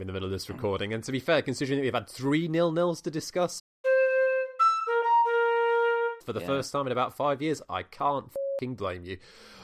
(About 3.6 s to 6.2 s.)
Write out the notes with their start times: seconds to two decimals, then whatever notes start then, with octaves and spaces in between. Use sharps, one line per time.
3.84 C5
4.59 E6
4.87 A#4
5.03 A#5
5.25 A#4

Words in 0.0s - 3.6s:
in the middle of this recording, and to be fair, considering that we've had three nil nils to discuss